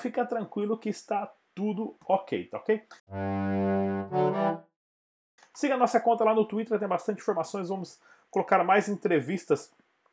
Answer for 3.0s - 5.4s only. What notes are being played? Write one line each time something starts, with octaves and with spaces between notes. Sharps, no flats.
G2
D3 F#3
E3 G3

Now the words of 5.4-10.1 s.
Siga nossa conta lá no Twitter, tem bastante informações, vamos colocar mais entrevistas